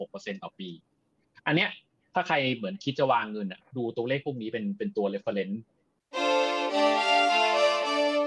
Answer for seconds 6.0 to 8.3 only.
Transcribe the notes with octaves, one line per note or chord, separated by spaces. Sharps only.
D4 F4 A4 C5
A3 D4 G4 D5
F5
A3 F4 A4
D5
D4 A4 D5